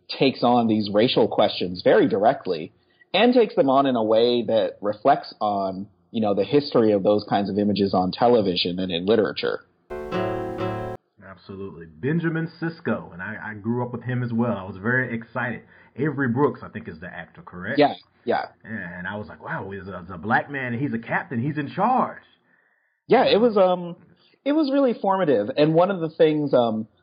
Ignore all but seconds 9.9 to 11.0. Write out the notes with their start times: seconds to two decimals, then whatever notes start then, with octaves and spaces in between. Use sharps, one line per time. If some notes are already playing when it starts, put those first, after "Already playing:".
Already playing: A3 F#4 C5
10.12 A2 F#3 C4 E4
10.58 A2 F#3 C4 E4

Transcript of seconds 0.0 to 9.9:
takes on these racial questions very directly and takes them on in a way that reflects on you know the history of those kinds of images on television and in literature.